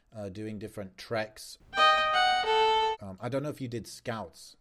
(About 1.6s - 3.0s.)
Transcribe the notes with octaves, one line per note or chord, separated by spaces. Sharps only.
D#5 G5
F#5
A4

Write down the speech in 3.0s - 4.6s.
Um, I don't know if you did scouts.